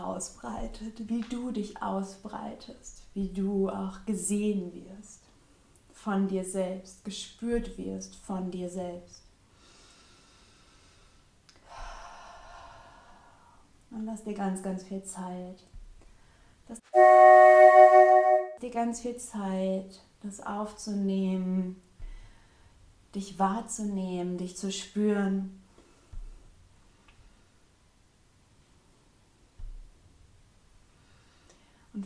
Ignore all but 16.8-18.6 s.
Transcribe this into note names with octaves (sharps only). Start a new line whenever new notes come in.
F#4 D#5 F#5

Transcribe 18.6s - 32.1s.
dir ganz viel Zeit, das aufzunehmen, dich wahrzunehmen, dich zu spüren. Und